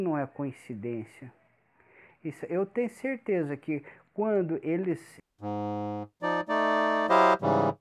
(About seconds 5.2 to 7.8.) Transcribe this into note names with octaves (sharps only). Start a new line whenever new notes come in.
G#2
F3 D#4 D5
A3 D#4 D5
F#3 E4 G4 C5 D#5 F5
G#2 C#3 E3 G3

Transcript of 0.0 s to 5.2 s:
não é coincidência. Isso, eu tenho certeza que quando eles,